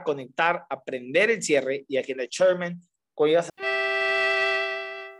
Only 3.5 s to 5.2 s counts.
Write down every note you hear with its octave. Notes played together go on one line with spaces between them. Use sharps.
G4 E5